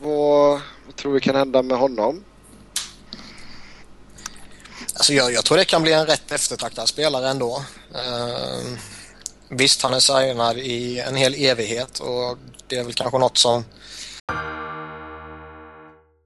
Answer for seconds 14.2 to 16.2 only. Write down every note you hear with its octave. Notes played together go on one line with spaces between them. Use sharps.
D#2 D6 F6 G6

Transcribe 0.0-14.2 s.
Vad, vad tror vi kan hända med honom? Alltså jag, jag tror det kan bli en rätt eftertraktad spelare ändå. Uh, visst, han är signad i en hel evighet och det är väl kanske något som